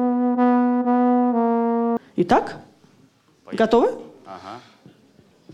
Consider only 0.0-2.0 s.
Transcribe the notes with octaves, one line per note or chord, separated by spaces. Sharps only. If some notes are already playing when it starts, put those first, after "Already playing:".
Already playing: B3
B3
B3
A#3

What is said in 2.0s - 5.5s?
Итак? Готовы? Ага.